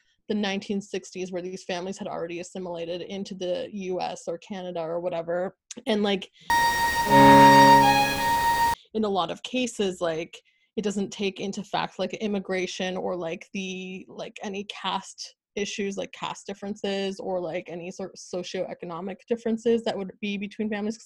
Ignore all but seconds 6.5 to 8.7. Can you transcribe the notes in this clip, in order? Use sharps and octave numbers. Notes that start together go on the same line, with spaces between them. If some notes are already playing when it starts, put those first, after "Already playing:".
Already playing: A#5
C#3 G#3 C#4 A#5
G#5
A#5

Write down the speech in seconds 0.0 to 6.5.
the 1960s where these families had already assimilated into the US or Canada or whatever. And like